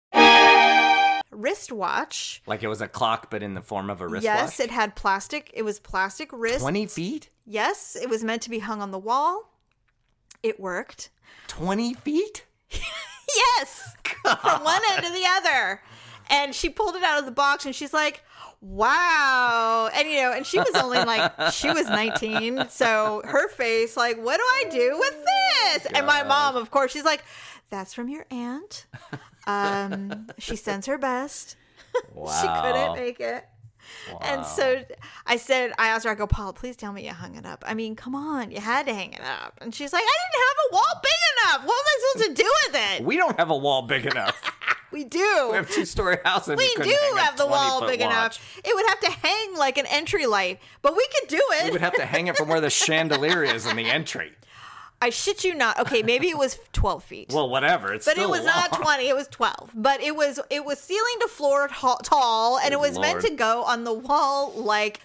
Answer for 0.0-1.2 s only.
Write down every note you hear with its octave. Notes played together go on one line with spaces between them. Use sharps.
A#3 D#4 G4 G#5
G5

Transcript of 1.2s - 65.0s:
wristwatch. Like it was a clock, but in the form of a wristwatch. yes it had plastic. It was plastic wrist. Twenty feet. yes it was meant to be hung on the wall. It worked. Twenty feet. yes from one end to the other. And she pulled it out of the box and she's like wow. And you know and she was only like she was 19 so her face like what do i do with this? And my mom of course she's like that's from your aunt um she sends her best Wow. she couldn't make it and so I said, I asked her, I go, Paul, please tell me you hung it up. I mean, come on, you had to hang it up. And she's like, I didn't have a wall big enough. What was I supposed to do with it? We don't have a wall big enough. We do. We have two story house and We do have the wall big watch. enough. It would have to hang like an entry light, but we could do it. We would have to hang it from where the chandelier is in the entry. I shit you not. Okay, maybe it was 12 feet. Well, whatever. It's but it was not 20 it was 12 but it was it was ceiling to floor ta- tall and it Good was meant to go on the wall like